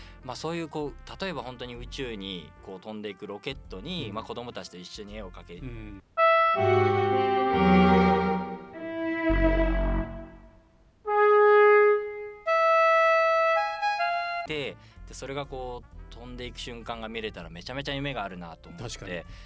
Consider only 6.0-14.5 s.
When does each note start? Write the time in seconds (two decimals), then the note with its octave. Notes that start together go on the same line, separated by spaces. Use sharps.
6.18 E5
6.57 G#2 F#4 G4
7.13 C4
7.51 E2 F#3 A#4
8.77 E4
9.30 F#1
11.07 G#4
12.47 E5
13.56 G#5
13.81 G#5
13.99 F5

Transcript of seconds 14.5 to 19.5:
でそれがこう飛んでいく瞬間が見れたらめちゃめちゃ夢があるなと思って